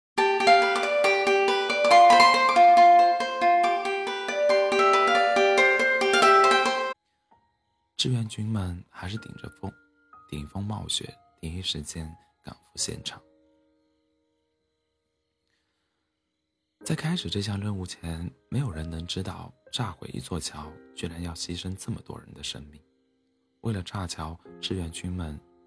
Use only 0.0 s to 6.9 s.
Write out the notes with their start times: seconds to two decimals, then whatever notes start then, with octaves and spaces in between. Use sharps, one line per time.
0.18 G4 A5
0.40 G4
0.47 F5
0.62 B4
0.76 D6
0.83 D5
1.04 G4 D6
1.27 G4
1.48 B4
1.70 D5
1.84 D6
1.91 F4 C6
2.10 C5 B5
2.20 C6
2.34 C5
2.49 D6
2.56 F4
2.77 F4 C6
2.99 C5
3.20 C5
3.41 F4
3.63 G4 D6
3.85 G4
4.07 B4
4.28 D5
4.49 G4 C6
4.72 G4
4.79 E5
4.93 B4
5.07 F5
5.15 D5
5.36 G4
5.58 C5
5.79 C5
6.01 G4
6.13 F5
6.22 G4 E5
6.44 C5
6.51 G5
6.65 C5